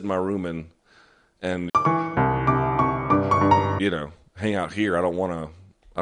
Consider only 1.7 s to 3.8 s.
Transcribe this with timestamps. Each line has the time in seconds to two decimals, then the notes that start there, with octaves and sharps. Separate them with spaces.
1.75 D6
1.85 E3 C#6
2.17 C2
2.47 C3 D6
2.79 C3 C#6
3.10 G2 D6
3.31 C#6
3.41 G2
3.51 A#5